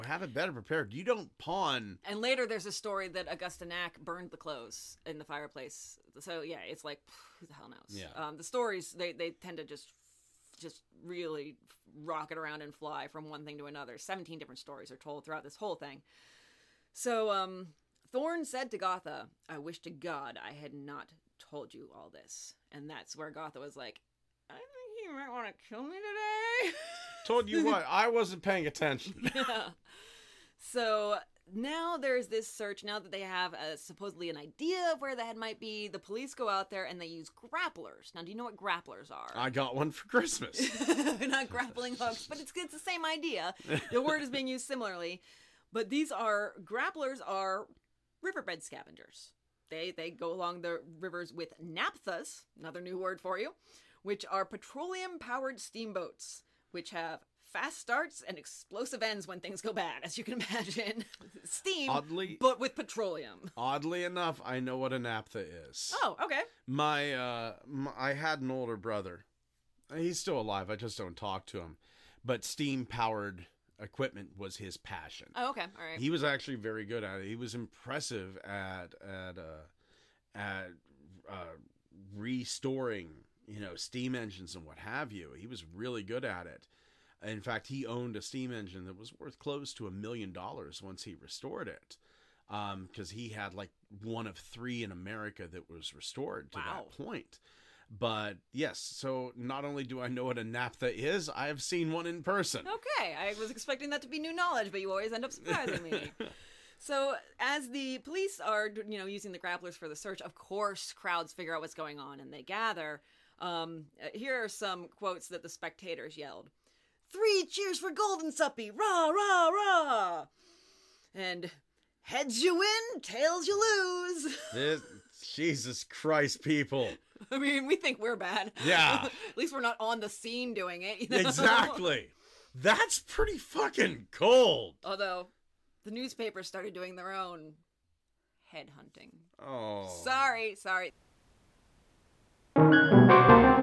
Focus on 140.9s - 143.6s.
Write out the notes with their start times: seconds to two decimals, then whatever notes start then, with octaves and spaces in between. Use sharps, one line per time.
142.56 D#3 C#4
142.72 F#6 G#6
142.91 B2 G3 A3
143.09 F#4 C5 C#6 D6
143.28 C#2 A#3 C5 A5 A6
143.44 C4